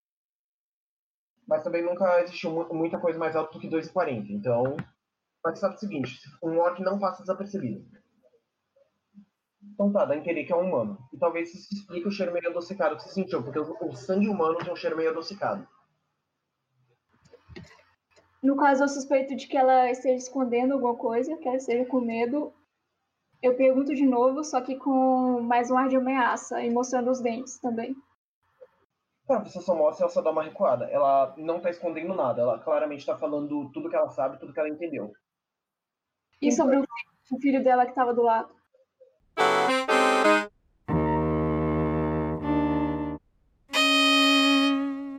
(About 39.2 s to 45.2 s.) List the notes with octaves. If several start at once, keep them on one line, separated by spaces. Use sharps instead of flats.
C#3 F#3 B3 E4 G4 A4
C4
G#3 C4 C#4 D#4 G4 A4
G#3 D#4
D#2
D#2 D4
C#4 D#5